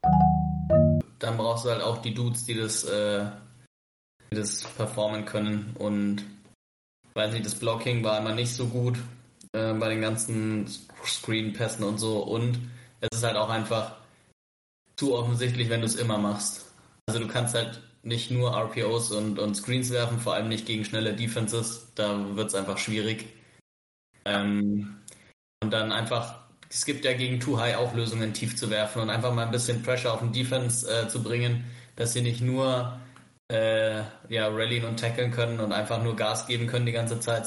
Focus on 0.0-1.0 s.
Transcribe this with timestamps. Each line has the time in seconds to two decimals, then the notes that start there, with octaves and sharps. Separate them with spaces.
0.04 D#2 D#3 F#3 F#5
0.13 G#5
0.21 F#5
0.70 F#2 D#3 A#3 D#5